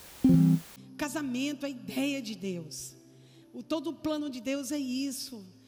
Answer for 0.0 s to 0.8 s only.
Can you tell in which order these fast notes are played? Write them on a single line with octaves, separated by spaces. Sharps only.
C4 F3 E3 G3